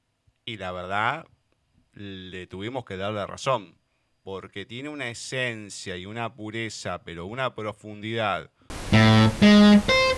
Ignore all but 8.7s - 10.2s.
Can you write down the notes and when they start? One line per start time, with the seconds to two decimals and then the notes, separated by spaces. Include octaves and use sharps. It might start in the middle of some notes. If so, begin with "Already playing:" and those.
8.93 A2
9.42 G#3
9.89 C5